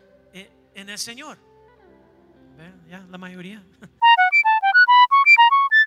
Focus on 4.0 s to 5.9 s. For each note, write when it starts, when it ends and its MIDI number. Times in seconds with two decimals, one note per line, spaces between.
4.02 4.14 82
4.17 4.28 78
4.32 4.41 98
4.45 4.58 81
4.62 4.73 79
4.74 4.84 90
4.88 5.04 83
5.11 5.22 85
5.26 5.34 98
5.38 5.48 82
5.51 5.67 85
5.71 5.82 93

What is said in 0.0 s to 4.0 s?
eh, en el Señor? ¿Ven? Ya, la mayoría.